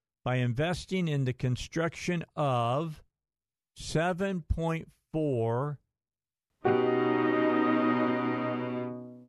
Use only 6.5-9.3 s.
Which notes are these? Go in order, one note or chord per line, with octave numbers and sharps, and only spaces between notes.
B2 C#4 D#4 F#4 G4 D#5